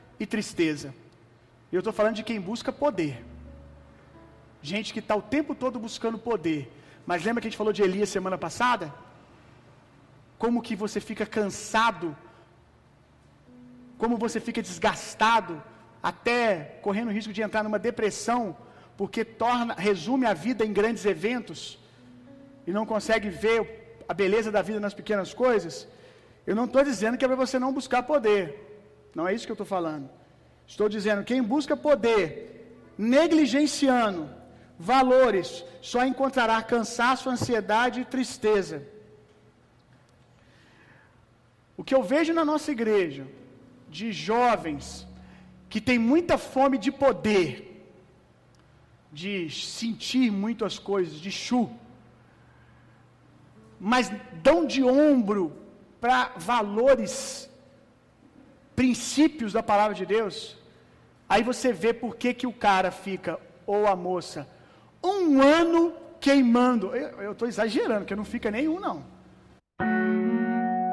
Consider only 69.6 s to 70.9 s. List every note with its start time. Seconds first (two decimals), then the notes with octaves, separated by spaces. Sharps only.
69.80 F#3 A3 F#4
70.23 A#3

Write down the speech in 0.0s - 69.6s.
e tristeza. Eu estou falando de quem busca poder. Gente que está o tempo todo buscando poder. Mas lembra que a gente falou de Elias semana passada? como que você fica cansado, como você fica desgastado, até correndo o risco de entrar numa depressão, porque torna, resume a vida em grandes eventos e não consegue ver a beleza da vida nas pequenas coisas. Eu não estou dizendo que é para você não buscar poder, não é isso que eu estou falando. Estou dizendo quem busca poder, negligenciando valores, só encontrará cansaço, ansiedade e tristeza. O que eu vejo na nossa igreja, de jovens, que tem muita fome de poder, de sentir muito as coisas, de chu, mas dão de ombro para valores, princípios da palavra de Deus, aí você vê por que, que o cara fica, ou a moça, um ano queimando. Eu estou exagerando, que não fica nenhum, não.